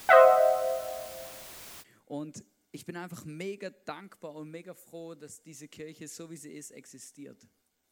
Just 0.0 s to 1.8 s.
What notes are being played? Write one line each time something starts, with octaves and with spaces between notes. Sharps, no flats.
C5 D#5 E5 F#5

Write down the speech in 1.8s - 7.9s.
und ich bin einfach mega dankbar und mega froh, dass diese Kirche, so wie sie ist, existiert.